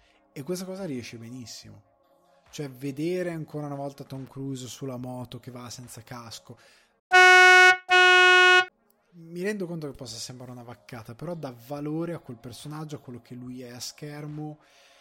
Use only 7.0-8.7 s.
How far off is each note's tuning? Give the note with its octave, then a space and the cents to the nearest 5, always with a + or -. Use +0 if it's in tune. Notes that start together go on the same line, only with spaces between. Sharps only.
F#4 -15
F#4 -25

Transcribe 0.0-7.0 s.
E questa cosa riesce benissimo. Cioè, vedere ancora una volta Tom Cruise sulla moto che va senza casco.